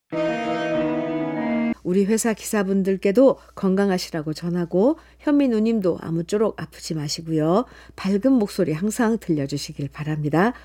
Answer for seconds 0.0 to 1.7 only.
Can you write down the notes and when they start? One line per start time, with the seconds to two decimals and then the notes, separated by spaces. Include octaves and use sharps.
0.13 E3 D#4
0.28 A#3
0.44 E3
0.60 E3
0.74 D#3 B3
0.90 E4
1.05 D#3
1.21 C#4
1.36 A#3 D#4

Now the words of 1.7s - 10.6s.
우리 회사 기사분들께도 건강하시라고 전하고 현미 누님도 아무쪼록 아프지 마시고요. 밝은 목소리 항상 들려주시길 바랍니다.